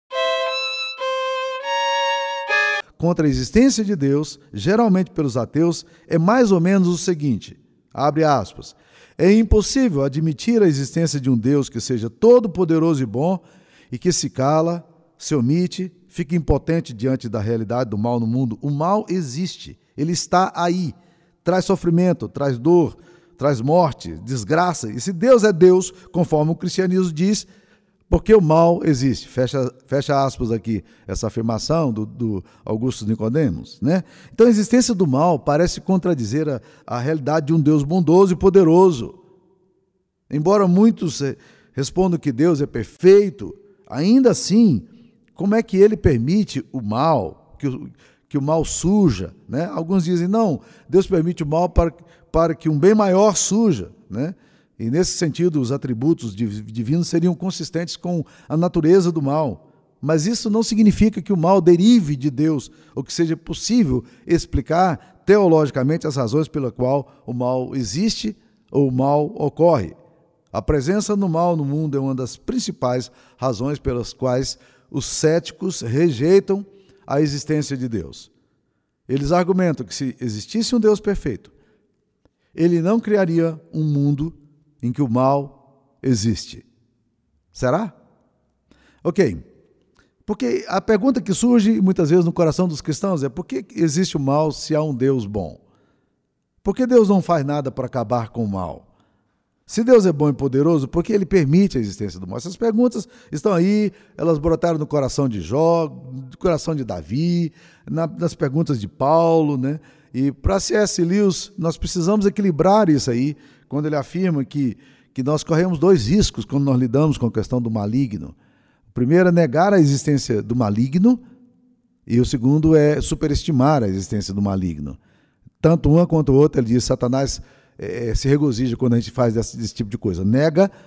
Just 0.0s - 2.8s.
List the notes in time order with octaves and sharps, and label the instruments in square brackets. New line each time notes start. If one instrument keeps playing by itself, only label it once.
[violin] C5 E5
E6
C5
C#5 A#5
G#4 D5